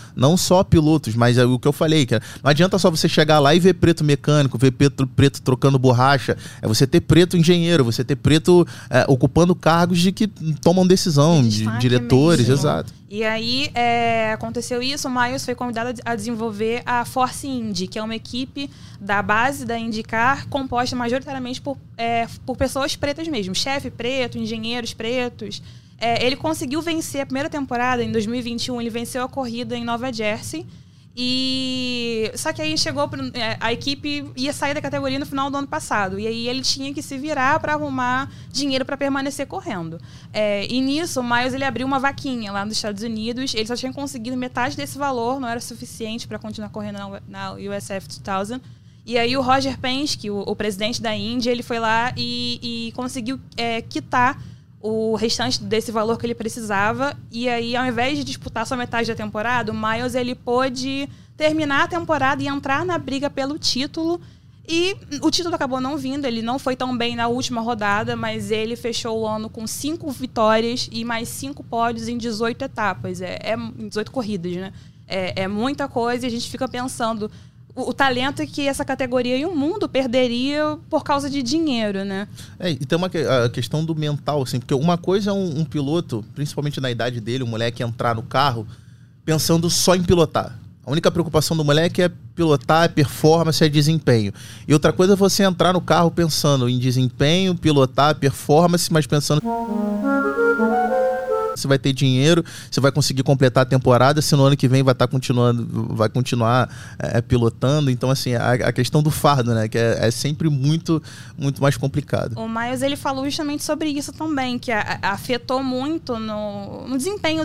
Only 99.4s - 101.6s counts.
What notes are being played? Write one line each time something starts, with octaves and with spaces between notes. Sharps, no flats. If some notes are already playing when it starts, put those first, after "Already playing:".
A#3
G#3
C#4
G#4
A#4
A3
F#5
C5
A4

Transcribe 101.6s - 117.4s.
se vai ter dinheiro, se vai conseguir completar a temporada, se no ano que vem vai estar continuando, vai continuar é, pilotando. Então, assim, a, a questão do fardo, né? Que é, é sempre muito, muito mais complicado. O Miles ele falou justamente sobre isso também, que a- afetou muito no, no desempenho